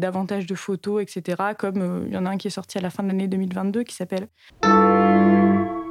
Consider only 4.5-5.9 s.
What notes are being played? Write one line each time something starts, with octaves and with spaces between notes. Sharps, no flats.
G2 E4 F4 A4 C#6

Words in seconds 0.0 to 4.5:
davantage de photos, etc. Comme euh, il y en a un qui est sorti à la fin de l'année 2022 qui s'appelle